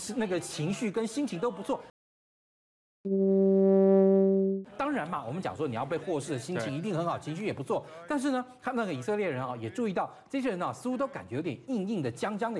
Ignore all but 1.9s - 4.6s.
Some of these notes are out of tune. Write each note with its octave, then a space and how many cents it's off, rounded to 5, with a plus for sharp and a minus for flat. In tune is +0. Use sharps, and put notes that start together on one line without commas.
G3 -20